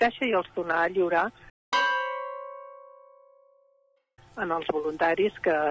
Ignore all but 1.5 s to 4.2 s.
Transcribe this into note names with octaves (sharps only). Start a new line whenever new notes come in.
C5 C#5 B5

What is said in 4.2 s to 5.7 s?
en els voluntaris que,